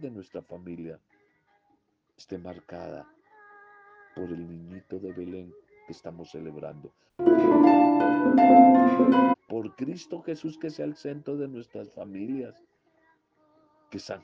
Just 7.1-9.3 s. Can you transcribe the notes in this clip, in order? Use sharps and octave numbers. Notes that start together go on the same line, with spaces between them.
F4
E4 B4
E4
D4
F5 A5
D4 B4
C4
F5 A5
C4
B3 F4
C4
B4 F5 B5